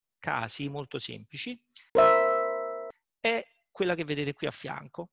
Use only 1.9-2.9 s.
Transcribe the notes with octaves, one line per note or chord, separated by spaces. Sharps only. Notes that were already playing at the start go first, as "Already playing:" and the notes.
A#4 C5 E5